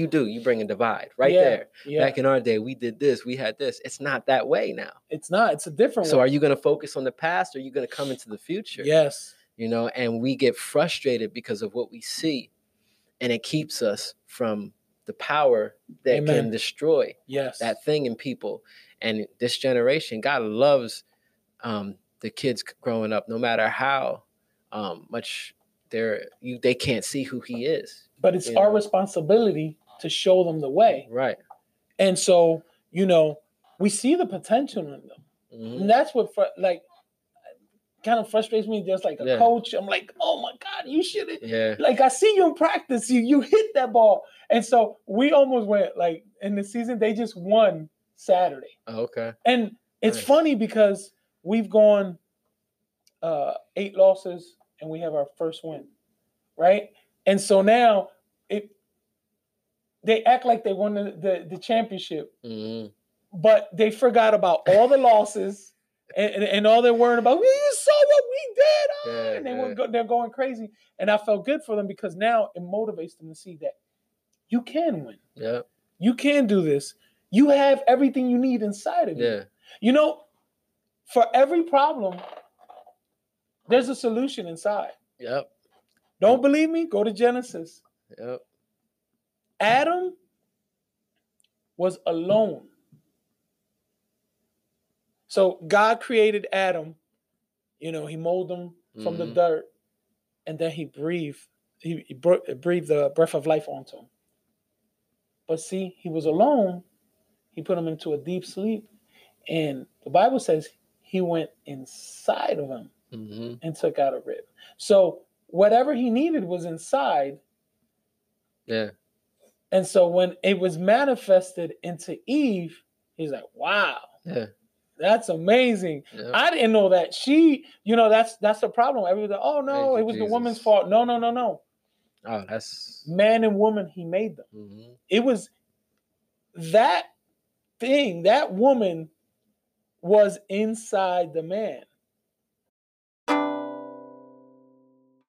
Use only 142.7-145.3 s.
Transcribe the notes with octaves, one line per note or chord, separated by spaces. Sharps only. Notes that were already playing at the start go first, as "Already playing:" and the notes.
C3 F#3 D4 B4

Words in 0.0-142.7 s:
you do? You bring a divide right Yeah, there. Yeah. Back in our day, we did this, we had this. It's not that way now. it's not. It's a different So one. are you going to focus on the past or are you going to come into the future? Yes. You know, and we get frustrated because of what we see and it keeps us from the power that Amen. can destroy Yes. that thing in people. And this generation, God loves um, the kids growing up, no matter how um, much they're you they can't see who He is. but it's our know. responsibility to show them the way. Right. And so, you know, we see the potential in them. Mhm. And that's what fr- like kind of frustrates me just like a Yeah. coach. I'm like, "Oh my god, you should have Yeah. like I see you in practice, you you hit that ball." And so, we almost went like in the season they just won Saturday. Oh, okay. And it's Nice. funny because we've gone uh eight losses and we have our first win. Right? And so now it they act like they won the, the, the championship, hmm but they forgot about all the losses and, and, and all they're worrying about. "Well, You saw what we did, ah," Yeah, and they yeah. were go, they're going crazy. And I felt good for them because now it motivates them to see that you can win. Yeah. You can do this. You have everything you need inside of you. Yeah. You know, for every problem, there's a solution inside. Yep. Don't believe me? Go to Genesis. Yep. Adam was alone. So God created Adam. You know, he molded him from the Mhm. dirt, and then he breathed. He, he breathed the breath of life onto him. But see, he was alone. He put him into a deep sleep, and the Bible says he went inside of him hmm and took out a rib. So whatever he needed was inside, Yeah. and so when it was manifested into Eve, he's like, "Wow, Yeah. that's amazing." Yep. I didn't know that. She, you know, that's that's the problem. Everybody, oh no, Thank it was the woman's fault. No, no, no, no. oh, that's. Man and woman, he made them. hmm It was that thing, that woman was inside the man.